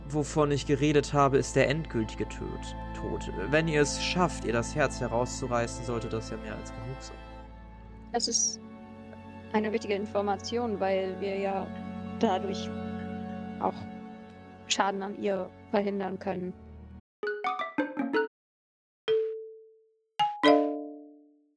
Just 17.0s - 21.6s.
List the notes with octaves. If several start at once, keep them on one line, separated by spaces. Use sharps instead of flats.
G#4 F#6
F#5 D6 D#6
E5 D6
D4 D#4 C5
A#3 C#4 D4
D#4 A4 A#5 F#6
A4
G#5
D4 A4 D5 D#5 F5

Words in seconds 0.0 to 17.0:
wovon ich geredet habe, ist der endgültige Tod. Tod. Wenn ihr es schafft, ihr das Herz herauszureißen, sollte das ja mehr als genug sein. Das ist eine wichtige Information, weil wir ja dadurch auch Schaden an ihr verhindern können.